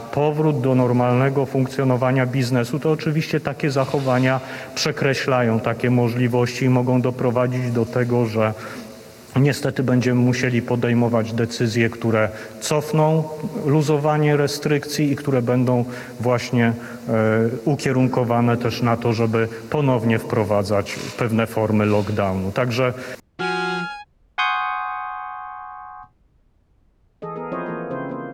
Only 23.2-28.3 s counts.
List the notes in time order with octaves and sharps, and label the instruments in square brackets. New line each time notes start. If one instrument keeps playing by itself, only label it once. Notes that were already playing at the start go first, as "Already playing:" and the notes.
[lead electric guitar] F3 [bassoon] F#4 [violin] G#5 [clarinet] F6
[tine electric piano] F#5 G#5 C6 C#6 D#6 G6
[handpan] E3 G#4 A4 D#5
B3 G#4 A#4
F3 C4 E4 C5 C#5 D#5
E3 A#3 A4
C#3 C4 E4 C5
A#3 C5